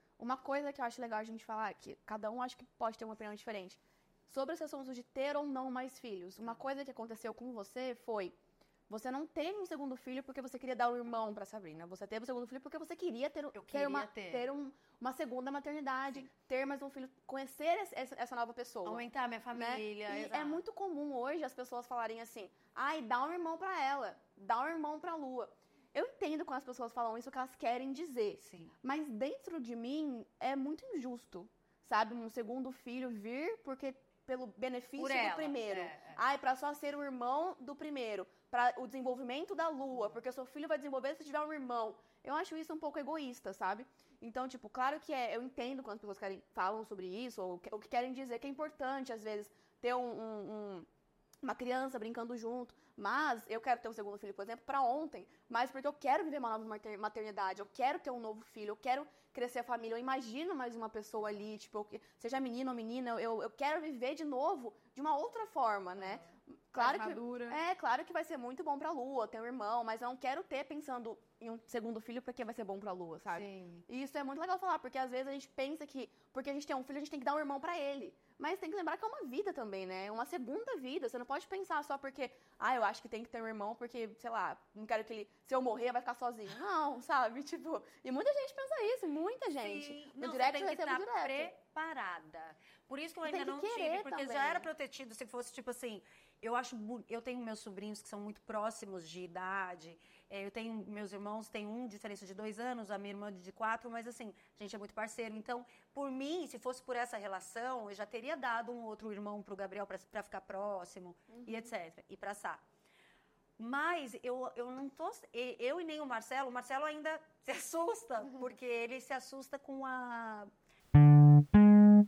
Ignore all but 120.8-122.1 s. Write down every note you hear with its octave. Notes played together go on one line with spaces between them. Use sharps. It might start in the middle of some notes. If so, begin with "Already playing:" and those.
D3
G#3